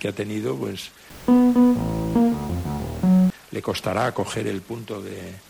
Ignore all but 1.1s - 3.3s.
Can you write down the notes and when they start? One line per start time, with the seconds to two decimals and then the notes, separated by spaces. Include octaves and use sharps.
1.28 B3
1.56 B3
1.76 A1
2.15 A#3
2.32 D2
2.49 F2
2.65 D2
2.80 D#1
3.03 F#3